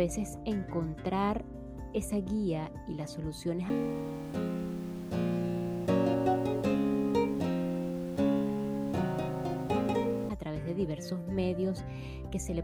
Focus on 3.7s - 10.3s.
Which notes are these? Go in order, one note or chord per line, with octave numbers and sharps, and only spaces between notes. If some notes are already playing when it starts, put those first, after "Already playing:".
Already playing: D#3 A#3 C#4
F3 G#3 C4
A#2 F3 G#3
A#2 F#3 C#4 D#4
F4
F#4
G#4
C#3 G#3 C4 C5
A#4
F3 C4 D#4
C#3 G#3 C#4
C3 D#3 F#3 C4 F4
D#4
F4
A#2 G#3 C4 G#4
G#4
A#4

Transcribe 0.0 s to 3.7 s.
veces encontrar esa guía y las soluciones